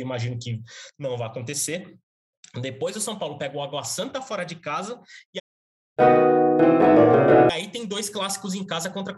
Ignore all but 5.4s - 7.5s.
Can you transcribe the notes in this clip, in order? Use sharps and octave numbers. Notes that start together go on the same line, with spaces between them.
D#3 B3 F#4 D#5
E3 C4
G#2 B3 E4
A#2 C#5 D5
C#3 C4
B2 D3 E3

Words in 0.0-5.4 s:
imagino que não vai acontecer. Depois o São Paulo pega o Água Santa fora de casa, e